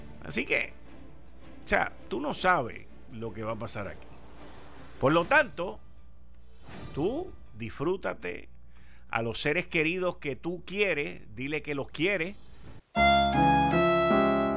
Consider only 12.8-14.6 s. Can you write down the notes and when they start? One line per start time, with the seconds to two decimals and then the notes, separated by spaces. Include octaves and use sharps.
12.96 C#2 F5
13.34 C#3 E3 G#5
13.73 F3 E5
14.10 G#3 C#4 G4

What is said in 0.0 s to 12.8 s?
Así que, o sea, tú no sabes lo que va a pasar aquí. Por lo tanto, tú disfrútate a los seres queridos que tú quieres, dile que los quieres